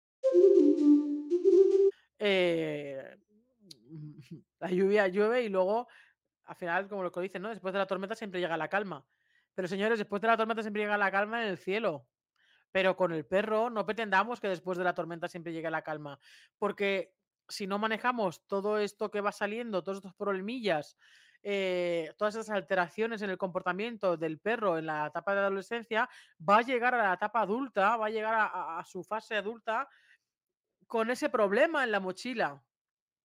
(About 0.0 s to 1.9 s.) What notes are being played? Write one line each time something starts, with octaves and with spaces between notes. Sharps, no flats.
C5
F4
G4
F4
D4
D4
F4
G4
F4
G4
G4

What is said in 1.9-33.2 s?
Eh, la lluvia llueve y luego, al final, como lo que dicen, ¿no? Después de la tormenta siempre llega la calma. Pero señores, después de la tormenta siempre llega la calma en el cielo. Pero con el perro no pretendamos que después de la tormenta siempre llegue la calma. Porque si no manejamos todo esto que va saliendo, todos estos problemillas, eh, todas esas alteraciones en el comportamiento del perro en la etapa de adolescencia, va a llegar a la etapa adulta, va a llegar a, su fase adulta con ese problema en la mochila.